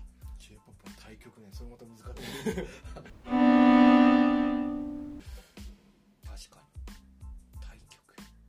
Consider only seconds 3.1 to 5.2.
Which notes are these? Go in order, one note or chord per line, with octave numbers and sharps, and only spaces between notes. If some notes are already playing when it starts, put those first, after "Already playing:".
B3 C4 D4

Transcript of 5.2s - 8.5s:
確かに。対局。